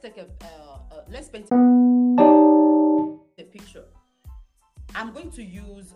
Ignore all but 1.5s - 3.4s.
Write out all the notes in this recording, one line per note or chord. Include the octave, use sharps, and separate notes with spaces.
B3
D#4 G4 C#5 D5 A5